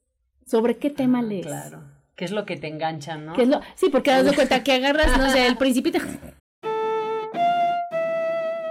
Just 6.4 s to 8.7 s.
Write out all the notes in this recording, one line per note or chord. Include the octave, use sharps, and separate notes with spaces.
A4
F5
E5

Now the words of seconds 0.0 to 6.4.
¿Sobre qué tema ah, lees? Claro. ¿Qué es lo que te engancha, no? ¿Qué es lo... Sí, porque das cuenta que agarras, no sé, el principito